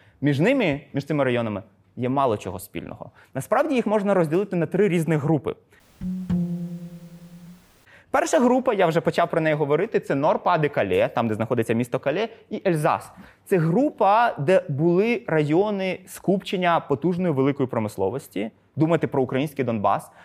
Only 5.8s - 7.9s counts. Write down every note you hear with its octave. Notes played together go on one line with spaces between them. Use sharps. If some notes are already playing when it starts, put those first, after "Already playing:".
F#3
E3 F3